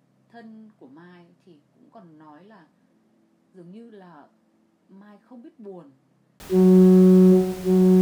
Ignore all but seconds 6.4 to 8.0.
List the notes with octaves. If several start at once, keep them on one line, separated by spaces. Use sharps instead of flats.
F#3
F#3